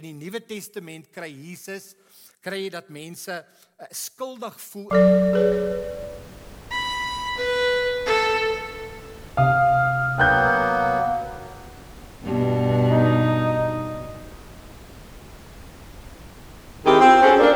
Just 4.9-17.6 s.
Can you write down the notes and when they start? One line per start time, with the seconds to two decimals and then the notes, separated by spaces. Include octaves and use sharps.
4.91 F#3 A4 D5
5.33 G#4 B4 C#5
5.52 D5
6.71 B5
7.38 B4
8.06 A4
9.37 C3 F5 D#6 F6
10.18 F#3 A#3 B3 G5 F#6 G6
12.23 G2 B2
12.91 D#4
16.85 D#3 C4 D#4 E4 G4 G#4
17.00 C4 F4
17.22 C4 C#4 F#4 G#4 A4 C5
17.39 A#3 D4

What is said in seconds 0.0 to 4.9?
die Nuwe Testament kry Jesus kry jy dat mense uh, skuldig voel